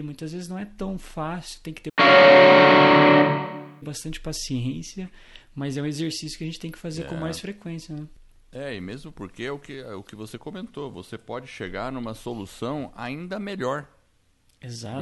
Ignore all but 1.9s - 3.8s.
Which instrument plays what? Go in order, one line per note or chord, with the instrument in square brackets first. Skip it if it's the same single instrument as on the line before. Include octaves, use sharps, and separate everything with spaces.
[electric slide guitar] D3 F#3 C#5 F5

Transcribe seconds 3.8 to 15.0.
bastante paciência, mas é um exercício que a gente tem que fazer é. com mais frequência, né? É, e mesmo porque é o que, é o que você comentou, você pode chegar numa solução ainda melhor Exato.